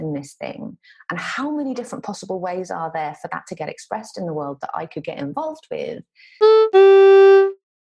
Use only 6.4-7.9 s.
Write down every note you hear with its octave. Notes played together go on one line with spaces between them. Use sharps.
A4
G4